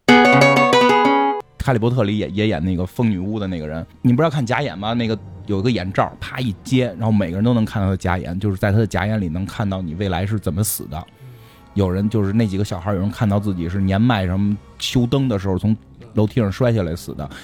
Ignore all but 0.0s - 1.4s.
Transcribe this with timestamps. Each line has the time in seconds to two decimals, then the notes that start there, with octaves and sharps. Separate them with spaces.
0.08 B3 G#4
0.25 C#5
0.32 C#3
0.41 C#5
0.56 B3 C#5
0.73 B4
0.81 B3
0.89 G#4
1.05 C#4